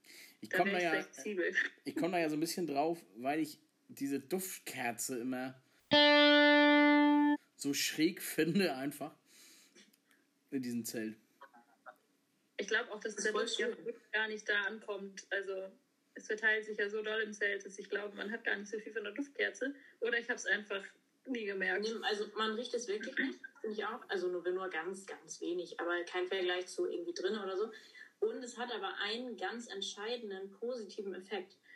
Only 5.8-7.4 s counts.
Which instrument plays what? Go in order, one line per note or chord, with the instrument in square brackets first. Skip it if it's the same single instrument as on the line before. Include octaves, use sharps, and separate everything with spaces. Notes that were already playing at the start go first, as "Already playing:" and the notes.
[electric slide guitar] D4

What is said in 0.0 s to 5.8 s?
Ich komme da, ja, ich komm da ja so ein bisschen drauf, weil ich diese Duftkerze immer